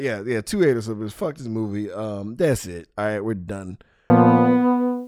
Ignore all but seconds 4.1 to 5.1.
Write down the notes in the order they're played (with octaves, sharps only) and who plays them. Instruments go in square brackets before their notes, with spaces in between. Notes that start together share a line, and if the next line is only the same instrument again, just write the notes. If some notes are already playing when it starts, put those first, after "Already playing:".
Already playing: [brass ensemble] A#2 F3 B3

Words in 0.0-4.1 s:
Yeah, yeah. Two haters slippers. Fuck this movie. Um, that's it. All right, we're done.